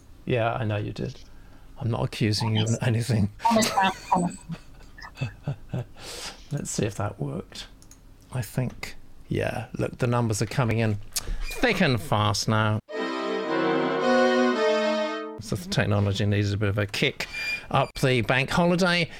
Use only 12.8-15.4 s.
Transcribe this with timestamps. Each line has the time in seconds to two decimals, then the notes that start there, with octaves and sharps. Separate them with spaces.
12.92 G3 C4 E4 A4 D#5
13.46 D#3 F#3 C4 E4
14.00 B3 F#4 C5 D#5
14.54 A3 D#4 A4 D#5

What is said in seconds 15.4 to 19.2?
So the technology needs a bit of a kick up the bank holiday.